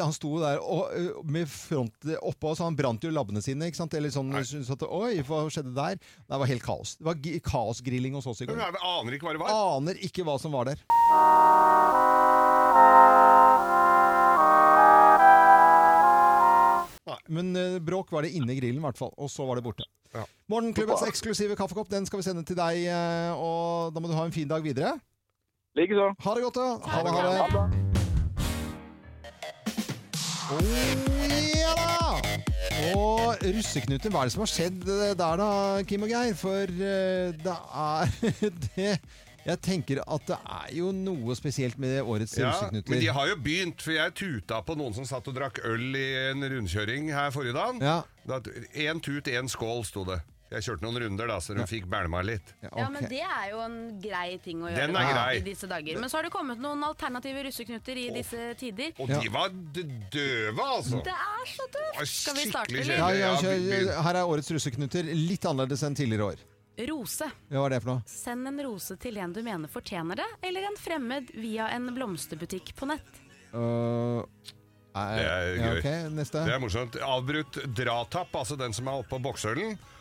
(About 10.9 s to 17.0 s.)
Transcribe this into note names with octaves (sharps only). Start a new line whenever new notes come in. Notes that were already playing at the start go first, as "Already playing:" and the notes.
Already playing: A#5
G3 A#3 D#4 F#4
C4 D#4 F#4 B5
G#3 C4 F4 A#5
A#5
G3 C4 F4
G3 A#3 D#4 G4 C#6
G#5
G3 B3 E4 G5
G#5
G3 C4 F4
A#5